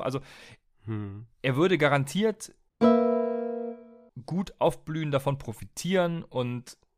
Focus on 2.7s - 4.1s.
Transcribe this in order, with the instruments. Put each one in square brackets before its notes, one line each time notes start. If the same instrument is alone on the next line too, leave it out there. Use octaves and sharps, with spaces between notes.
[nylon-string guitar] A#3 B4 E5